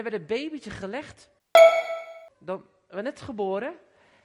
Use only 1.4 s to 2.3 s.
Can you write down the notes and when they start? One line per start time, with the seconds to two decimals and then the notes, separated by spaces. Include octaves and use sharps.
1.55 E5 C#7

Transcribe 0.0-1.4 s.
er werd een babytje gelegd,